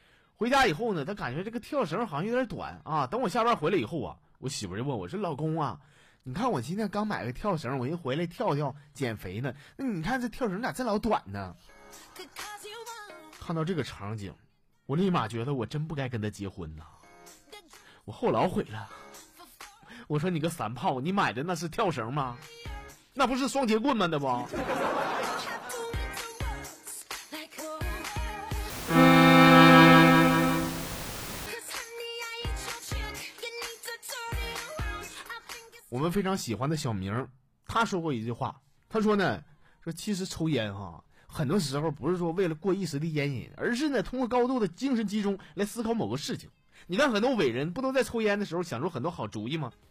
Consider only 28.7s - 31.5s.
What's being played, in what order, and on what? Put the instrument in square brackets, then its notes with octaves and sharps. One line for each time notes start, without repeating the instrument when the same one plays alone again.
[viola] E3 C4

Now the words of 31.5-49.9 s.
我们非常喜欢的小明，他说过一句话，他说呢，说其实抽烟哈，很多时候不是说为了过一时的烟瘾，而是呢通过高度的精神集中来思考某个事情。你看很多伟人不都在抽烟的时候想出很多好主意吗？